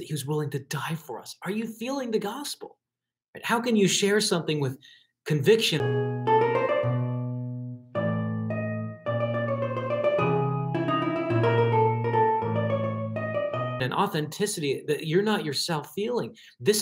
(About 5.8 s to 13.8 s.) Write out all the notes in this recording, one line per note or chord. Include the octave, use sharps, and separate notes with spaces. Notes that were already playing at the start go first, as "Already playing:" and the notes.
Already playing: B2 G#4
A4
A#4
C5
D5
B2
A2 E3 D5
D#5
A#2 D5
D5
D5
C#5
C5
C5
D5
D5
C3 E3 G#4
E4
D#4
E4
E4
A#2 E4
A#4
A#4
A4
A#4
A4
A2 E3 A#4
D5
C#5
C#5
D#5
D5
B2 D#5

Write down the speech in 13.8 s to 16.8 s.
and authenticity that you're not yourself feeling? This